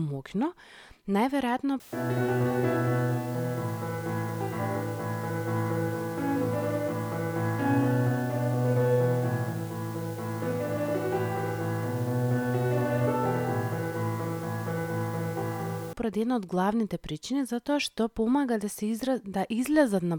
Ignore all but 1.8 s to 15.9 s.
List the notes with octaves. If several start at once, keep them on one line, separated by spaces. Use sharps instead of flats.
B2 E4
F#4
B2
G4
B2
F#4
B2 E4
B2
B2
E3
A2
E3
A2
E3
G4
A2
D4
E3
A2
E3
A2
E3
A2
E3 C#4
B3
A2
D4
E3
D4
A2
E3
A2
B2 C#4
B2
B2
B2 D4
B2
B3
B2
E3
A2
E3
A2
E3
A2
E3 B3
D4
A2
D4
E3
F#4
A2 G4
E3
A2
B2
B2
B2
B2 F#4
D4
B2
D4
B2
A4
E3 G4
A2
E3
A2
E3
A2
E3
A2
E3
A2 G4
E3